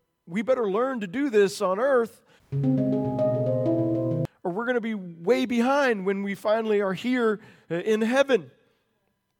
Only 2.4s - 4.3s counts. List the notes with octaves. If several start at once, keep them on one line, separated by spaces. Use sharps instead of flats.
C#3
C4
G#3
G#4
B2
D#5
A4
C5
E4
B2
C5
D#3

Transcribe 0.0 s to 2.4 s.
we better learn to do this on earth,